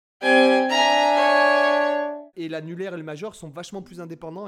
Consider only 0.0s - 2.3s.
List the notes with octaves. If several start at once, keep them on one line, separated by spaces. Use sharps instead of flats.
G3 C4 G5 G#5
D4 E5 G#5 A#5
C#5